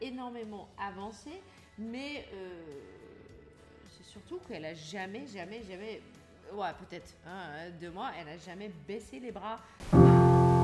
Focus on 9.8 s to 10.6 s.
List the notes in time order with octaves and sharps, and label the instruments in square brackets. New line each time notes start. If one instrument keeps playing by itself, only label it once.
[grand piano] F2 C3 F3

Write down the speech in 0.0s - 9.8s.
énormément avancé, mais surtout qu'elle a jamais, jamais, jamais ouais, peut-être hein, deux mois, elle n'a jamais baissé les bras.